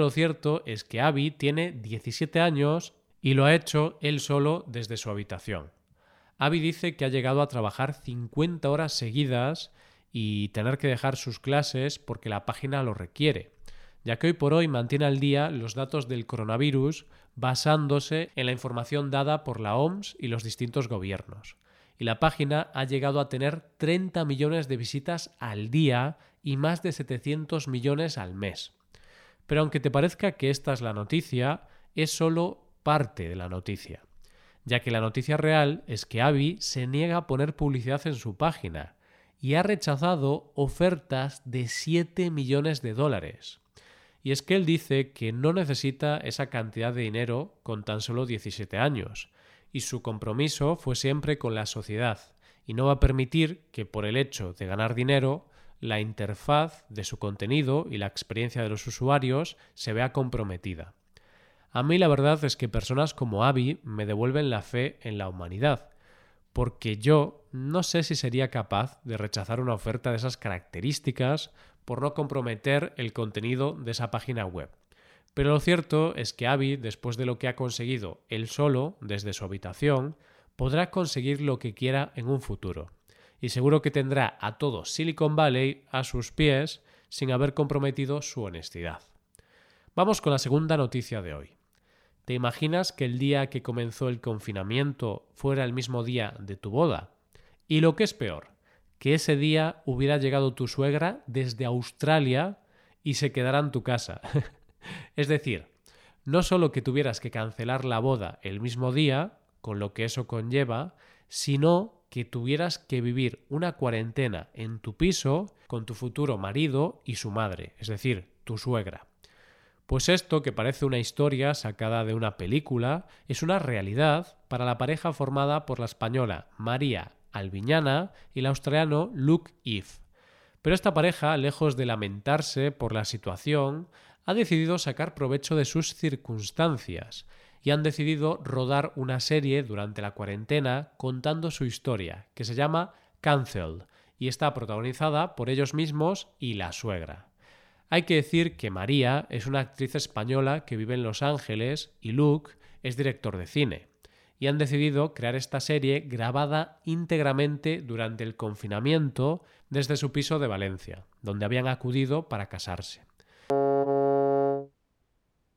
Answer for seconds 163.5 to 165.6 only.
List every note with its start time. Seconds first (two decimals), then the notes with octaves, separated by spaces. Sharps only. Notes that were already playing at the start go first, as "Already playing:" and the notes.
Already playing: C#3
163.85 C#3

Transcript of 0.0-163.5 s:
lo cierto es que Avi tiene 17 años y lo ha hecho él solo desde su habitación. Avi dice que ha llegado a trabajar 50 horas seguidas y tener que dejar sus clases porque la página lo requiere. ya que hoy por hoy mantiene al día los datos del coronavirus basándose en la información dada por la OMS y los distintos gobiernos. Y la página ha llegado a tener 30 millones de visitas al día y más de 700 millones al mes. Pero aunque te parezca que esta es la noticia, es solo parte de la noticia, ya que la noticia real es que Avi se niega a poner publicidad en su página y ha rechazado ofertas de 7 millones de dólares. Y es que él dice que no necesita esa cantidad de dinero con tan solo 17 años, y su compromiso fue siempre con la sociedad, y no va a permitir que por el hecho de ganar dinero la interfaz de su contenido y la experiencia de los usuarios se vea comprometida. A mí la verdad es que personas como Abby me devuelven la fe en la humanidad, porque yo no sé si sería capaz de rechazar una oferta de esas características por no comprometer el contenido de esa página web. Pero lo cierto es que Abby, después de lo que ha conseguido él solo desde su habitación, podrá conseguir lo que quiera en un futuro y seguro que tendrá a todo Silicon Valley a sus pies sin haber comprometido su honestidad. Vamos con la segunda noticia de hoy. ¿Te imaginas que el día que comenzó el confinamiento fuera el mismo día de tu boda? Y lo que es peor, que ese día hubiera llegado tu suegra desde Australia y se quedara en tu casa. es decir, no solo que tuvieras que cancelar la boda el mismo día, con lo que eso conlleva, sino que tuvieras que vivir una cuarentena en tu piso con tu futuro marido y su madre, es decir, tu suegra. Pues esto, que parece una historia sacada de una película, es una realidad para la pareja formada por la española María Albiñana y el australiano Luke Eve. Pero esta pareja, lejos de lamentarse por la situación, ha decidido sacar provecho de sus circunstancias y han decidido rodar una serie durante la cuarentena contando su historia, que se llama Cancelled, y está protagonizada por ellos mismos y la suegra. Hay que decir que María es una actriz española que vive en Los Ángeles y Luke es director de cine. Y han decidido crear esta serie grabada íntegramente durante el confinamiento desde su piso de Valencia, donde habían acudido para casarse.